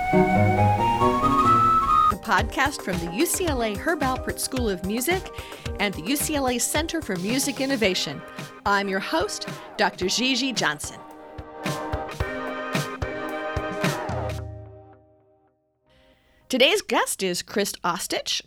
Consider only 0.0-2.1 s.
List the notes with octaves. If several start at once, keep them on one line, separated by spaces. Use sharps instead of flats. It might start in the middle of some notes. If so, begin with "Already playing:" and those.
Already playing: F#5
D#3 F#3
G#2
G#2 G#5
A#2 A#5
B2 C#6
C#3 D#6
C#6
D#6
A#2 E6
C#6
D#6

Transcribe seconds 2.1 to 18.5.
a podcast from the UCLA Herb Alpert School of Music and the UCLA Center for Music Innovation. I'm your host, Dr. Gigi Johnson. Today's guest is Chris Ostoich,